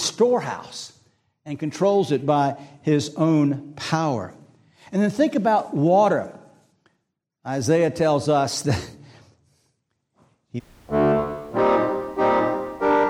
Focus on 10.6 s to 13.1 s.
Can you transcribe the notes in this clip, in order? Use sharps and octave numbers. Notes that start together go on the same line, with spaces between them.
D2 D3 A3
A#2 G3 C4 D#4 G4
A#2 G3 C4 D#4 G4
G3 D4 G4 A#4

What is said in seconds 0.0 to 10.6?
storehouse and controls it by his own power. And then think about water. Isaiah tells us that he